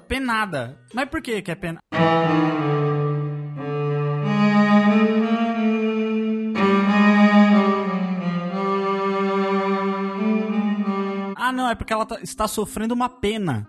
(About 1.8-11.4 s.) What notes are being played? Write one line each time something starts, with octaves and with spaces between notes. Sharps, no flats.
E3
D#3
D3
D3
G#3
A3
A#3
A3
G3
G#3
G3
F#3
F3
G3
A3
G#3
G3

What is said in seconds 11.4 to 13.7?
Ah, não, é porque ela tá- está sofrendo uma pena.